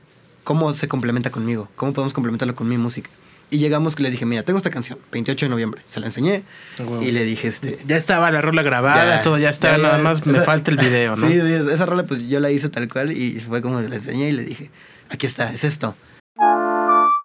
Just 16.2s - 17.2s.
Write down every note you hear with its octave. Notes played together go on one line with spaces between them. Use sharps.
A3 D4 F4 G#5
D6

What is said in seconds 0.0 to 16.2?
¿Cómo se complementa conmigo? ¿Cómo podemos complementarlo con mi música? Y llegamos que le dije, mira, tengo esta canción, 28 de noviembre. Se la enseñé y le dije, este... Ya estaba la rola grabada, Ya, todo ya está, ya, nada más me falta el video, ¿no? Sí, esa rola pues yo la hice tal cual y fue como le enseñé y le dije, aquí está, es esto.